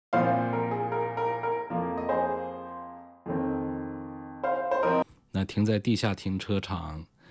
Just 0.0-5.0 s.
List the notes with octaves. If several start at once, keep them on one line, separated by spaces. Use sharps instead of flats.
A#2 F3 C4 C5 F5
A#4
G#4
A#4
A#4
A#4
F2 F3 A#3
D#5
G#4 C5
F2 D#3 C4
C5 F5
C5
F3 C4 A#4 D#5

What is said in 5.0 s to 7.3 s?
那停在地下停车场，